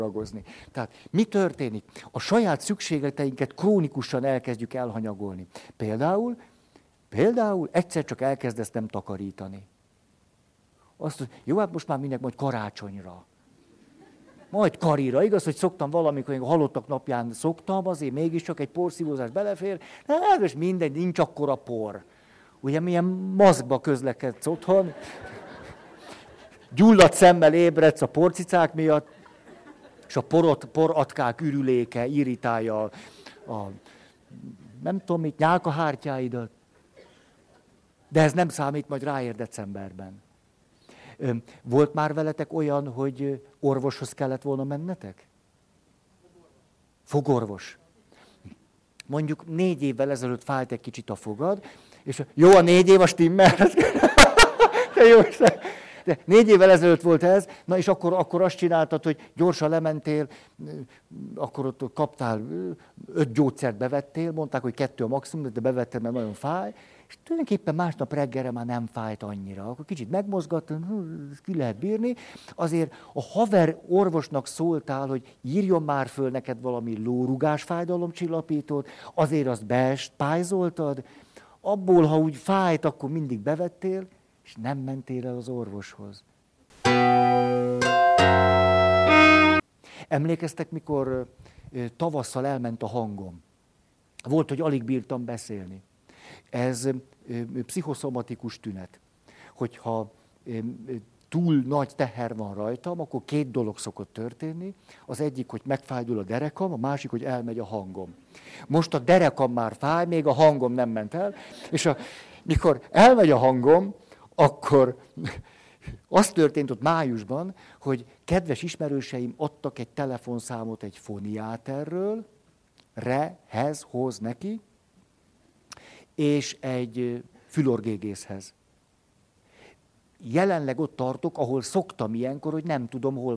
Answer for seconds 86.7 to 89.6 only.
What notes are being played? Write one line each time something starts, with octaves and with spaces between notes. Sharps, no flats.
B2 B3 G5
C5 F5
F#2 C5 E5 A#5
D#4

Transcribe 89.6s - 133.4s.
Emlékeztek, mikor tavasszal elment a hangom? Volt, hogy alig bírtam beszélni. Ez pszichoszomatikus tünet. Hogyha túl nagy teher van rajtam, akkor két dolog szokott történni. Az egyik, hogy megfájdul a derekam, a másik, hogy elmegy a hangom. Most a derekam már fáj, még a hangom nem ment el, és a, mikor elmegy a hangom, akkor az történt ott májusban, hogy kedves ismerőseim adtak egy telefonszámot egy foniáterről, rehez hoz neki, és egy fülorgégészhez. Jelenleg ott tartok, ahol szoktam ilyenkor, hogy nem tudom, hol